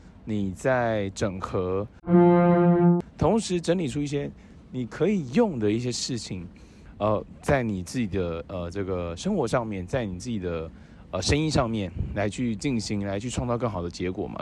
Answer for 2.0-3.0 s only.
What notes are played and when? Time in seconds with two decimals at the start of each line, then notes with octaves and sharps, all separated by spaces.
2.08 F3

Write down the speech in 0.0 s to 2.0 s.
你在整合，